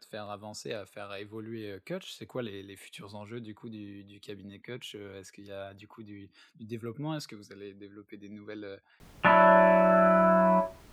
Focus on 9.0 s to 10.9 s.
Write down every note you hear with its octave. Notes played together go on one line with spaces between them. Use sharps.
F#3 D4 E4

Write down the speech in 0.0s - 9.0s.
faire avancer, à faire évoluer, heu, Kutch. C'est quoi les les futurs enjeux du coup du du cabinet Kutch? Heu, est-ce qu'il y a du coup du du développement? Est-ce que vous allez développer des nouvelles, heu,